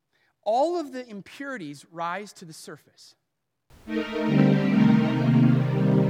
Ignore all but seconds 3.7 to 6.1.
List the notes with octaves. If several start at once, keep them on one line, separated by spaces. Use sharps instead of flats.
A3 D#4 A#4
D3 G3 C4 G4
C3 D#3 A3 D#4 A#4
C3 D#3 A#3
C3 D#3 G3